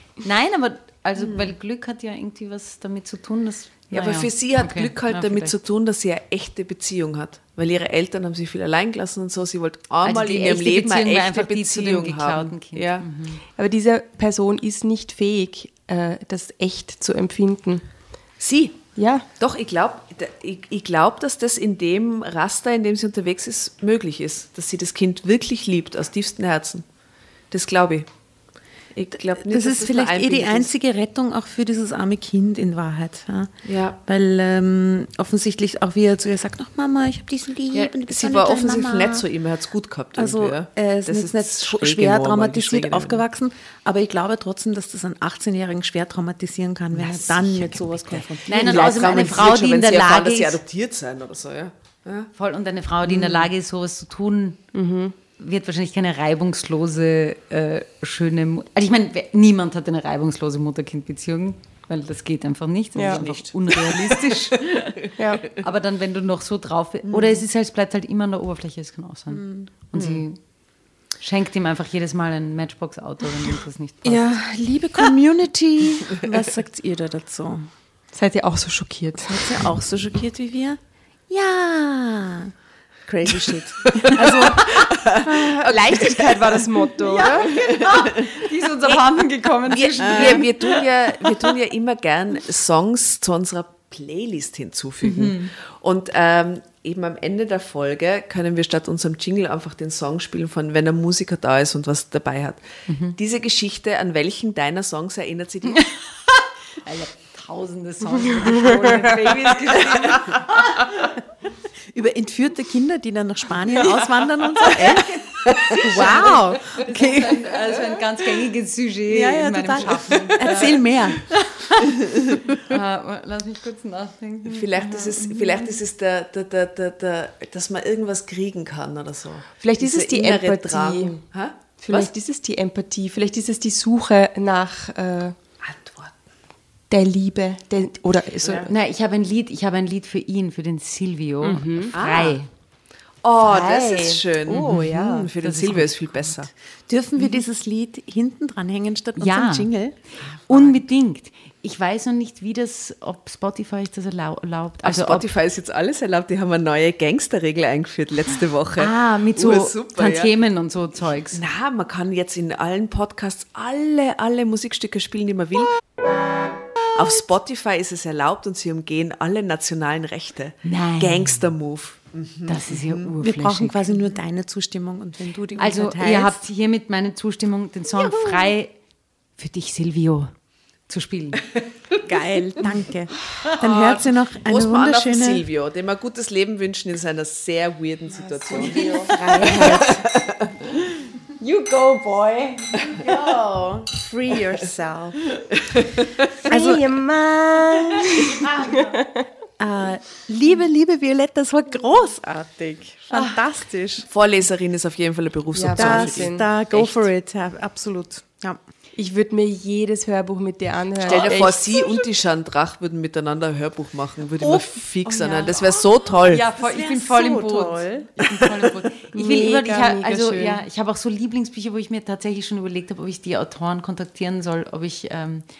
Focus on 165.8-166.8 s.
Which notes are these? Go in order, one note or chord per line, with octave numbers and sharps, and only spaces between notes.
B4
E3 G3 C#4 E4 C#5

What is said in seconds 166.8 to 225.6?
Auf Spotify ist es erlaubt und sie umgehen alle nationalen Rechte. Nein. Gangster-Move. Das ist ja Wir urflächig. brauchen quasi nur deine Zustimmung und wenn du die Also, ihr habt hiermit meine Zustimmung, den Song frei für dich, Silvio, zu spielen. geil, danke. Dann hört sie noch eine Prost mal an auf wunderschöne Silvio, dem wir gutes Leben wünschen in seiner sehr weirden Situation. You go, boy. Go, free yourself. Also, Mann. Äh, liebe, liebe Violetta, das war großartig. Fantastisch. Vorleserin ist auf jeden Fall eine Berufsoption Das, für dich. da, go for it. Ja, absolut. Ja. Ich würde mir jedes Hörbuch mit dir anhören. Stell dir vor, Echt. sie und die Chandrach würden miteinander ein Hörbuch machen, würde ich mir fix anhören. Das wäre so toll. Ja, voll, ich bin voll so im Boot. toll. Ich bin voll im Boot. Ich will Mega, über, ich also schön. ja, ich habe auch so Lieblingsbücher, wo ich mir tatsächlich schon überlegt habe, ob ich die Autoren kontaktieren soll, ob ich ähm,